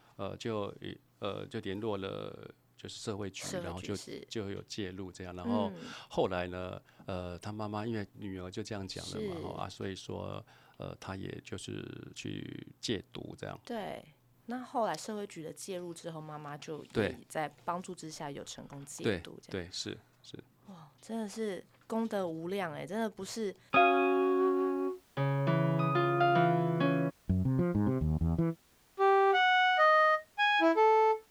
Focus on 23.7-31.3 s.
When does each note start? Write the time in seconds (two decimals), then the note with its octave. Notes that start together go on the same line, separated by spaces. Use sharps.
23.74 C#4 F#4 F5 G#5 D#6
25.17 C#3
25.47 E3
25.79 D#6
25.95 F4
26.20 F5
26.35 E3
26.80 C#4
27.29 F#2
27.45 C3
27.59 F3
27.75 G#2
27.87 C3
28.01 D#2
28.21 E2
28.38 E3
28.99 G4
29.33 F#5
29.78 D#5
30.38 G#5
30.61 E4
30.77 A4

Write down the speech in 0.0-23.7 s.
呃就呃就联络了就是社会局，然后就就有介入这样，然后后来呢，呃，他妈妈因为女儿就这样讲了嘛，啊，所以说呃，他也就是去戒毒这样。对。那后来社会局的介入之后，妈妈就也在帮助之下有成功戒毒，这样。对是是。哇，真的是功德无量哎，真的不是